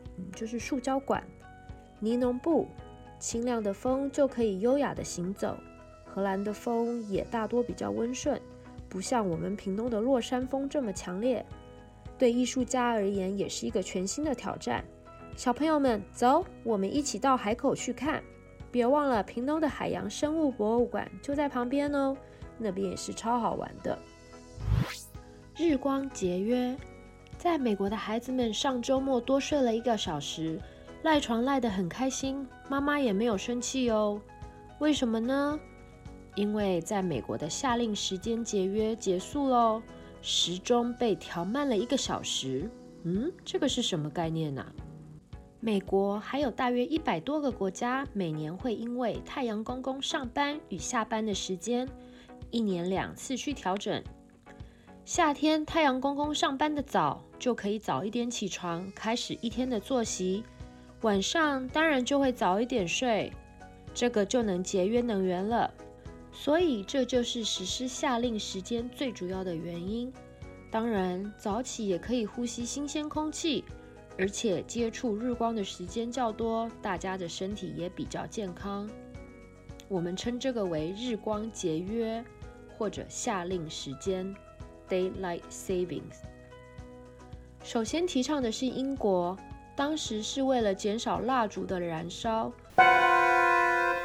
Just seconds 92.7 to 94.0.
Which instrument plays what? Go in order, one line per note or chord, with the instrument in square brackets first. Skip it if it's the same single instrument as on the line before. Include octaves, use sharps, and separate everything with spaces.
[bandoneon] F4 B4 C5 [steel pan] F#5